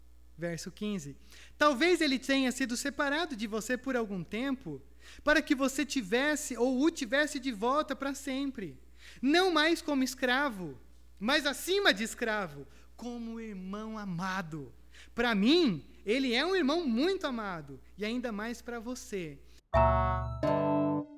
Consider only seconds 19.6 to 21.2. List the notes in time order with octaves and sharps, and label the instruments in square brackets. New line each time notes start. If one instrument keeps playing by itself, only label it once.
[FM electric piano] C#2 A#2 E6 [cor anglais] F#3 [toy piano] E5 G#5 A#5
[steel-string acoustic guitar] G2 D3 [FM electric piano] D4 [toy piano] D#5 [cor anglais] E5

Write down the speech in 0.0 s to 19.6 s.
Verso 15. Talvez ele tenha sido separado de você por algum tempo, para que você tivesse ou o tivesse de volta para sempre. Não mais como escravo, mas acima de escravo, como irmão amado. Para mim, ele é um irmão muito amado, e ainda mais para você,